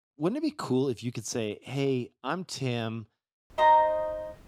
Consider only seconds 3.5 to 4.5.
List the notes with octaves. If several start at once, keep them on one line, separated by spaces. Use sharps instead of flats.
D#4 C5 D#5 A#5